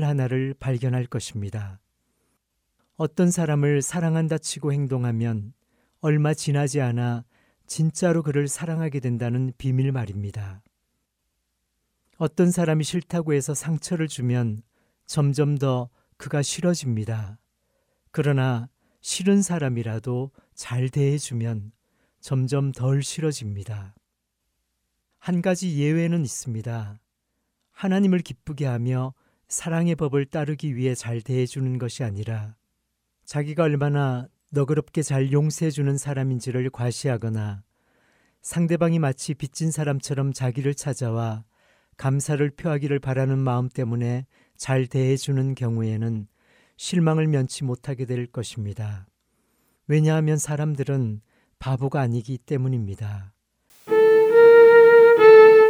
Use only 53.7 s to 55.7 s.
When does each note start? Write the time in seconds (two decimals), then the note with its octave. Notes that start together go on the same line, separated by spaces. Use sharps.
53.90 A4
54.33 A#4
55.19 A4